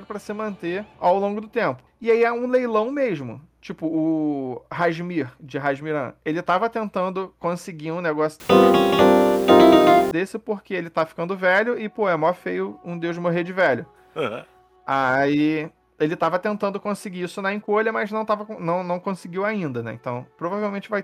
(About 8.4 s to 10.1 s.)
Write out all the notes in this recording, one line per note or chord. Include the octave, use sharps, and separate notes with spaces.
G3 B3 C4 F4 A#4
C#4
C#4
G3 C4 D4 F4 A#4
G3 C4 D#4 F4 A#4
E4
D#4
F4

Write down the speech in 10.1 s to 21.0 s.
desse porque ele tá ficando velho e, pô, é mó feio um deus morrer de velho. Aí ele tava tentando conseguir isso na encolha, mas não, tava, não, não conseguiu ainda, né? Então, provavelmente vai